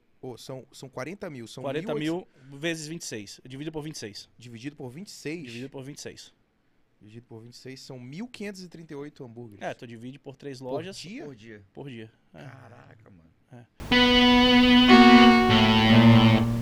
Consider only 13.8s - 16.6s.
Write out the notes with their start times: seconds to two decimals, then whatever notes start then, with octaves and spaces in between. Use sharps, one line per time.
13.92 B3
14.89 A#3 F#4
15.50 A2
15.88 A#2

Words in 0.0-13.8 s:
Oh, são, são 40 mil. São 40 1.800 mil vezes 26. Dividido por 26. Dividido por 26. Dividido por 26. Dividido por 26 são 1.538 hambúrgueres. É, tu divide por três Por lojas dia? Por dia. por dia. É. Caraca, mano.